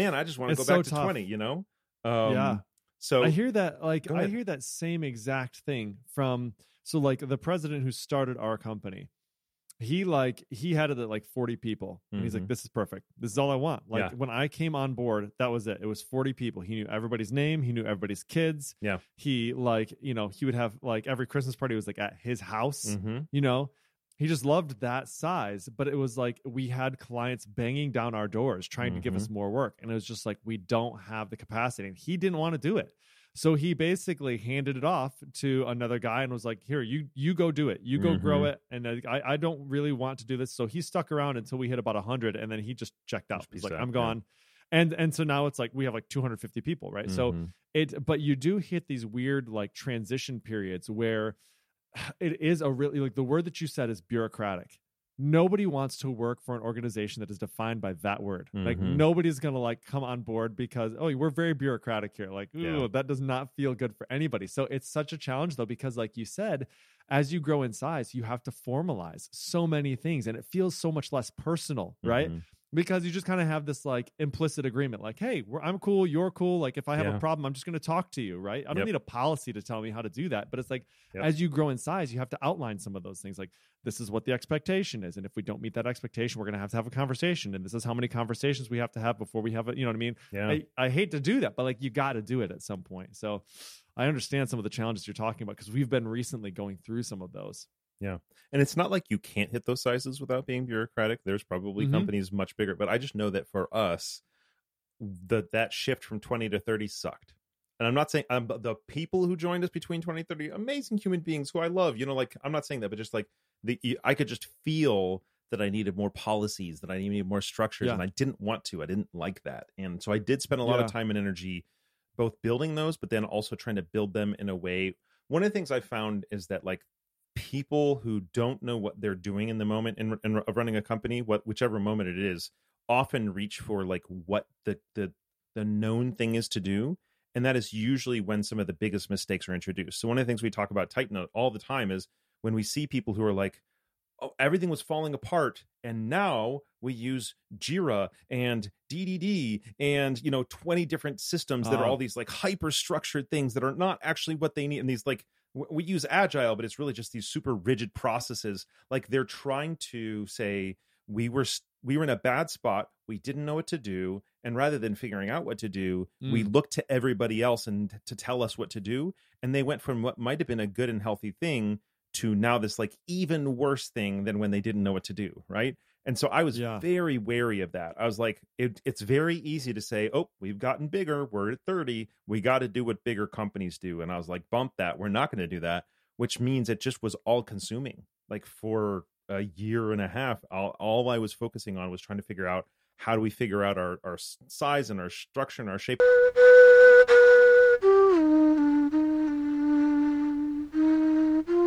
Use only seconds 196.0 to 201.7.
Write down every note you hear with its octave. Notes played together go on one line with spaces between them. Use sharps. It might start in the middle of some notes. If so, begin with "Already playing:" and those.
Already playing: B4
B4
B4
G4
D#4
D#4
D4
D#4
D4
D#4
F4